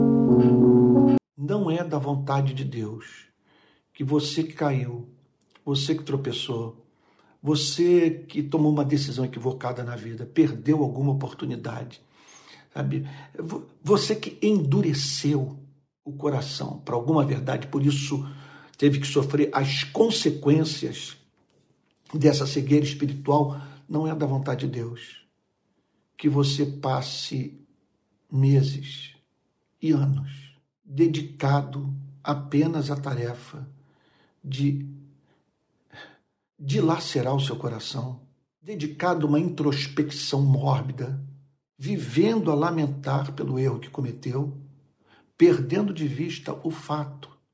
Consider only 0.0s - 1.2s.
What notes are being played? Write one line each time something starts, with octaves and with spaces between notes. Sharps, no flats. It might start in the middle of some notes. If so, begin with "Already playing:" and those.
Already playing: C#3 A#3
B2
B2
C#4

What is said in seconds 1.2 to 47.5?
Não é da vontade de Deus que você que caiu, você que tropeçou, você que tomou uma decisão equivocada na vida, perdeu alguma oportunidade, sabe? Você que endureceu o coração para alguma verdade, por isso teve que sofrer as consequências dessa cegueira espiritual não é da vontade de Deus que você passe meses e anos dedicado apenas à tarefa de dilacerar o seu coração, dedicado a uma introspecção mórbida, vivendo a lamentar pelo erro que cometeu, perdendo de vista o fato